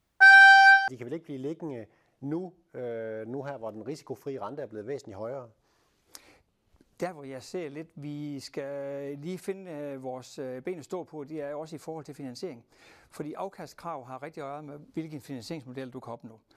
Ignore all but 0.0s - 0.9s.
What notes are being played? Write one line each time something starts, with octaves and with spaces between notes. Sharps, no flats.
G5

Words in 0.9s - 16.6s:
De kan vel ikke blive liggende nu, øh, nu her, hvor den risikofri rente er blevet væsentligt højere? Der, hvor jeg ser lidt, vi skal lige finde øh, vores øh, ben at stå på, det er også i forhold til finansiering. Fordi afkastkrav har rigtig at med, hvilken finansieringsmodel du kan opnå.